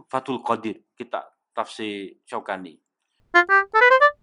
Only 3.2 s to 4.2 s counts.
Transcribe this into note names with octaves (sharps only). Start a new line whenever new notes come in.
F4
G4
A4
B4
C5
D5